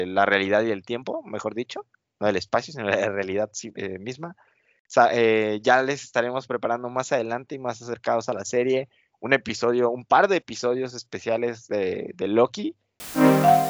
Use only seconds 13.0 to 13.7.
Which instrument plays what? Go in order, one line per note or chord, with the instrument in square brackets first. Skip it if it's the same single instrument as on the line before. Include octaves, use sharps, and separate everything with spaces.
[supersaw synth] D#3 G3 C4
[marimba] F5
F#5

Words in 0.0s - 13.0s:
la realidad y el tiempo, mejor dicho, no del espacio, sino de la realidad eh, misma. ya les estaremos preparando más adelante y más acercados a la serie un episodio, un par de episodios especiales de, Loki,